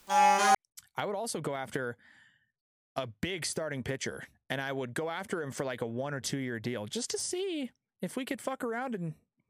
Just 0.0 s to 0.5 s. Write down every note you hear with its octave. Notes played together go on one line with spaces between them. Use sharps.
G3 G#5
G#3 G5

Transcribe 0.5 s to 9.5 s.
I would also go after a big starting pitcher. And I would go after him for like a one or two year deal just to see if we could fuck around and